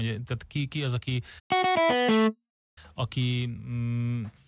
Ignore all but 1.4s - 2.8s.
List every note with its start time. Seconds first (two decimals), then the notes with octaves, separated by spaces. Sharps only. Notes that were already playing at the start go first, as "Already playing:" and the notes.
1.52 F#4
1.64 F#4
1.77 E4
1.90 B3
2.08 A3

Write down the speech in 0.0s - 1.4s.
Tehát ki, ki az, aki,